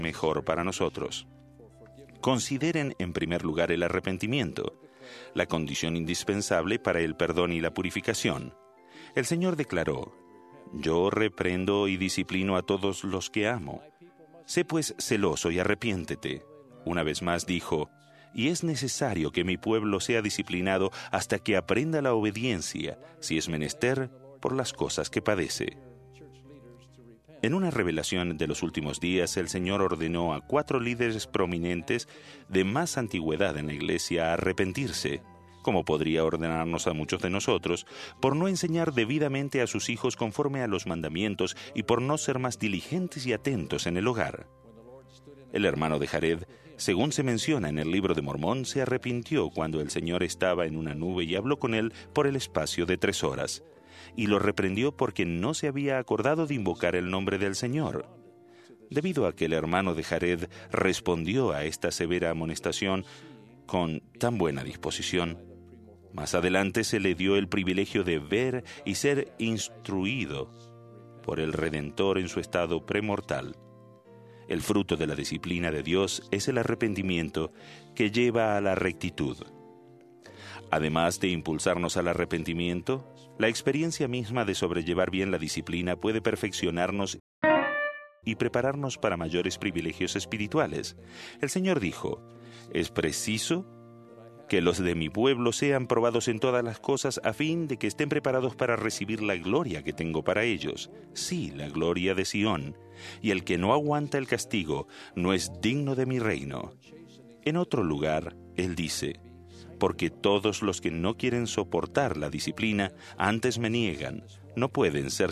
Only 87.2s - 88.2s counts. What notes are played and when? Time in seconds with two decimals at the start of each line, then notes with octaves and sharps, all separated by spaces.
87.44 D#4
87.50 F4
87.56 C#4
87.62 D5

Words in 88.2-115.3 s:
y prepararnos para mayores privilegios espirituales. El Señor dijo, es preciso que los de mi pueblo sean probados en todas las cosas a fin de que estén preparados para recibir la gloria que tengo para ellos. Sí, la gloria de Sión. Y el que no aguanta el castigo no es digno de mi reino. En otro lugar, Él dice, porque todos los que no quieren soportar la disciplina antes me niegan, no pueden ser